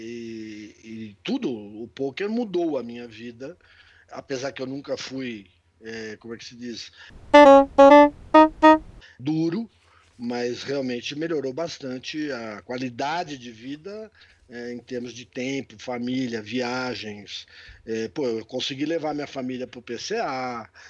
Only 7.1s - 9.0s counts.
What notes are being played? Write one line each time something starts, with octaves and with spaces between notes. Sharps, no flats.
D4
C#4
C#4
D4
D#4
D#4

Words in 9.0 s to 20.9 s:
duro, mas realmente melhorou bastante a qualidade de vida é, em termos de tempo, família, viagens. É, pô, eu consegui levar minha família para o PCA,